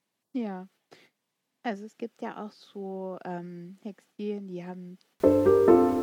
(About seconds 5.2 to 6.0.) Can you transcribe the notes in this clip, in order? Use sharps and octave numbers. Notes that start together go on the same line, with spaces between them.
G2 A4 C5
G4 A#4
C4 F4 A4